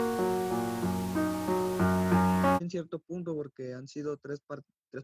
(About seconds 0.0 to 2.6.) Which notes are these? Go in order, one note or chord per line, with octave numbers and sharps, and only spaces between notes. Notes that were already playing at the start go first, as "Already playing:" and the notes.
Already playing: A#3 F#4
F#3
A#2
F#2
D#4
F#3
F#2
F#2
C#4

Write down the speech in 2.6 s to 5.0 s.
en cierto punto porque han sido tres, tres